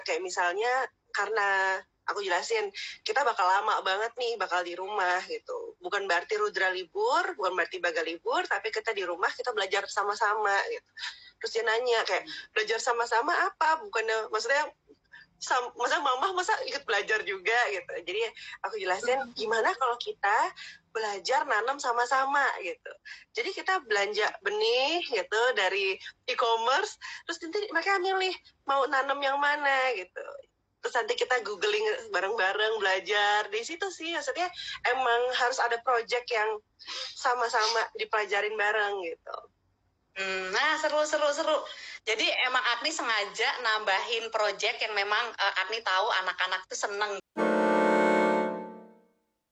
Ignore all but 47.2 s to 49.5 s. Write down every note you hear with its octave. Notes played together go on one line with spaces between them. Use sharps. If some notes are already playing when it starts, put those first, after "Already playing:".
F#3 A3 A#3 D4 D#4 C5